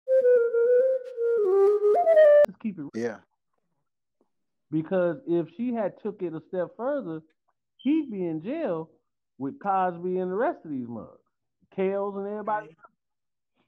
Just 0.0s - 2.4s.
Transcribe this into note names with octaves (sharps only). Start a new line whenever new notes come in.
C5
B4
A#4
A#4
B4
C5
A#4
G#4
F#4
G4
G#4
G#4
F5
E5
D#5
D5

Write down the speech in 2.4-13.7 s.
just keep it real. Yeah. Because if she had took it a step further, he'd be in jail with Cosby and the rest of these mugs. Kales and everybody.